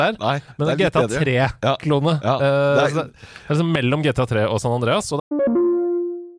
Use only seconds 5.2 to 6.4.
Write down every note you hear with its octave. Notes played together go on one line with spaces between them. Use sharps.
D4
C#5
A#3
F4